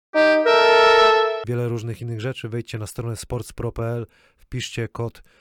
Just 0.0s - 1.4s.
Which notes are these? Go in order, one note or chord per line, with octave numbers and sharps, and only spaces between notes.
D#4 G4
A4 A#4 E5